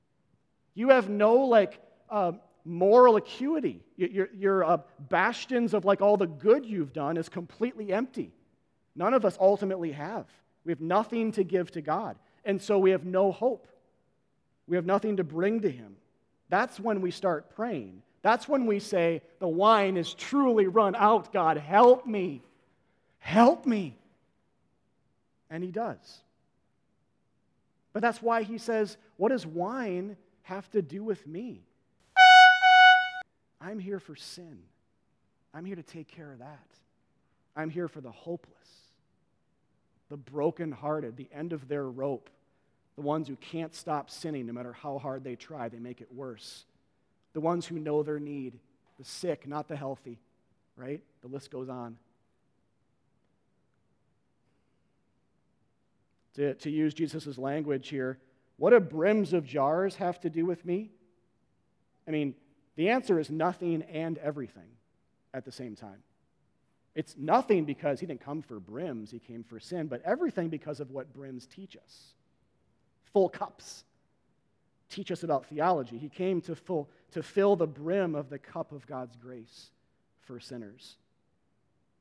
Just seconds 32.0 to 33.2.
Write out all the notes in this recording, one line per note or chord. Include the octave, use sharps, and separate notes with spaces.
F#5
F#5